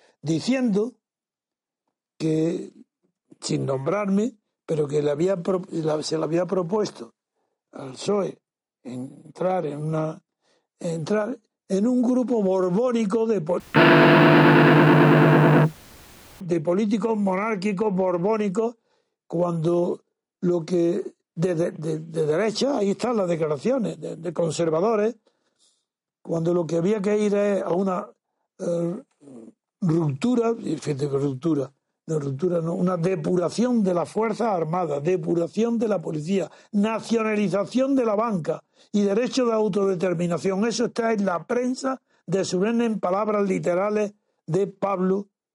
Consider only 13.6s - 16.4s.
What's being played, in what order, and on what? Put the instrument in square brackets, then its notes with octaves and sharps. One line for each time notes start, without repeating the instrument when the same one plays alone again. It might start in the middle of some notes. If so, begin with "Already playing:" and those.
[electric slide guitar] D3 D#3 B3 E4 F4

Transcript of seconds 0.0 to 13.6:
diciendo que, sin nombrarme, pero que le había, se le había propuesto al PSOE entrar en una entrar en un grupo borbónico de,